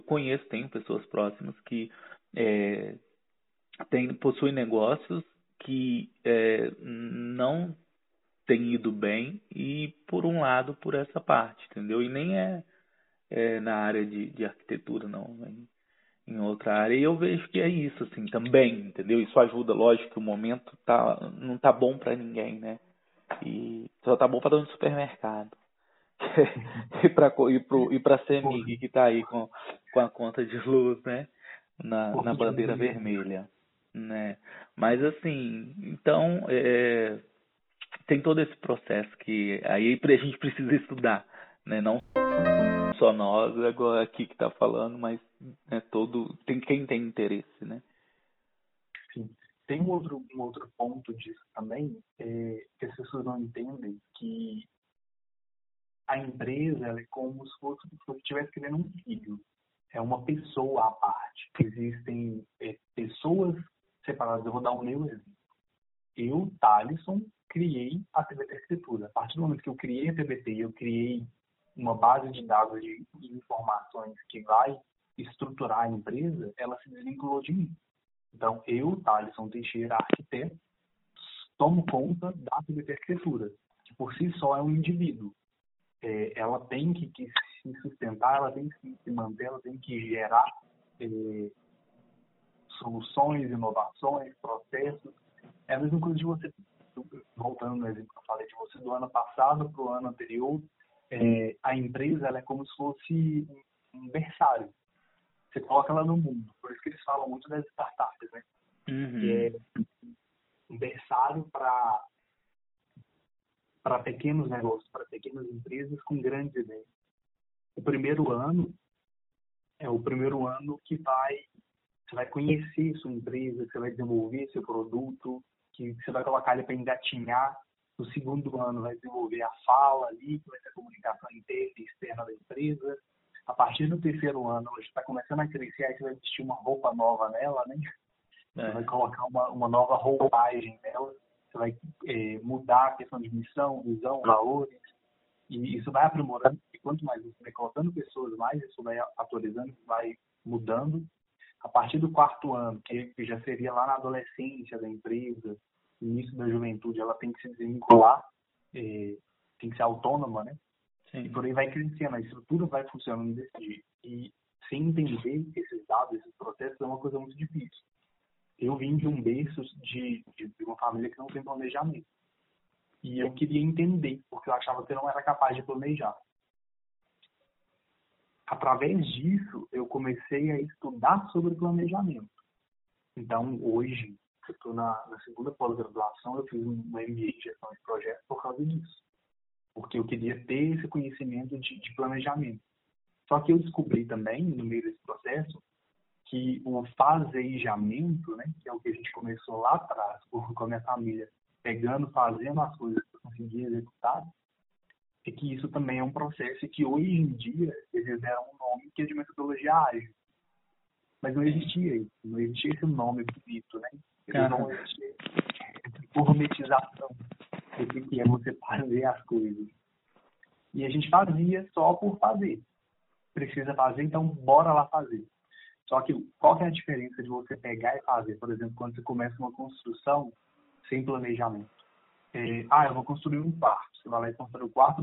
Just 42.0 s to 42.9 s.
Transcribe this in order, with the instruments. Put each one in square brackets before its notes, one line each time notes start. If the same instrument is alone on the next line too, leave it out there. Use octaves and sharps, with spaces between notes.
[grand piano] C4 C5
D5
F2
D#5
A3